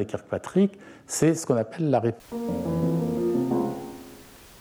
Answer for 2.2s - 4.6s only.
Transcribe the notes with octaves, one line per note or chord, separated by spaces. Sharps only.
A#3
F1
E3
F2
A#3
F3
C3
C#2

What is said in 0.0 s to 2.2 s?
Kirkpatrick, c'est ce qu'on appelle la